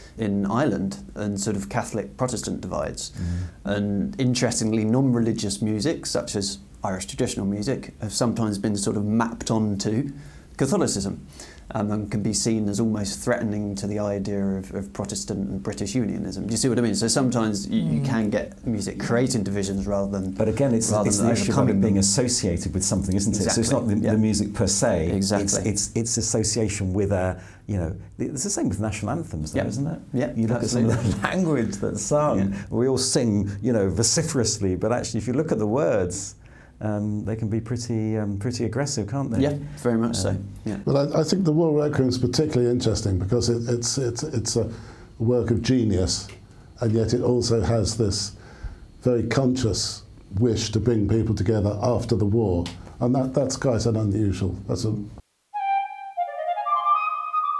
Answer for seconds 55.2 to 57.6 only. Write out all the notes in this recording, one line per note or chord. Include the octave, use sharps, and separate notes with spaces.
G#5
G5
F5
D5
D#5
F5
G#5
D6
C6
D6
D#6
D#6
D6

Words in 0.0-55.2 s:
in Ireland and sort of Catholic Protestant divides. Mm-hmm. And interestingly, non religious music, such as Irish traditional music, have sometimes been sort of mapped onto Catholicism um, and can be seen as almost threatening to the idea of, of Protestant and British unionism. Do you see what I mean? So sometimes you, you can get music creating divisions rather than. But again, it's, rather it's the issue of it being associated with something, isn't it? So it's not the, yeah. the music per se. Exactly. It's, it's it's association with a you know. It's the same with national anthems, though, Yeah. isn't it? Yeah, You look at some of the language that's sung. Yeah. We all sing, you know, vociferously, but actually, if you look at the words, um, they can be pretty um, pretty aggressive, can't they? Yeah, very much so. Um, Yeah. Well, I, I think the War Requiem is particularly interesting because it, it's, it's, it's a work of genius, and yet it also has this very conscious wish to bring people together after the war. And that, that's quite an unusual, that's a